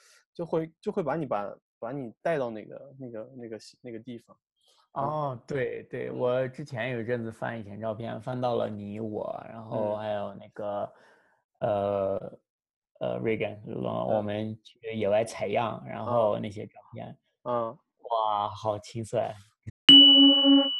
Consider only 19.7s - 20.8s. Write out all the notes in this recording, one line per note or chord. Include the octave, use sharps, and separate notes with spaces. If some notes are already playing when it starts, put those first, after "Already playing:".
C#4 F#7